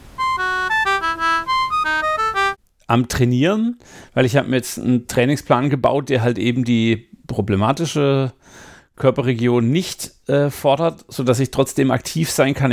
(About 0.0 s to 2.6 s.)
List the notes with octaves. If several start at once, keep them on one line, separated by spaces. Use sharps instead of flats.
C6
F#4
A5
G4
E4
E4
C6
D#6
D#4
D#5
A4
G4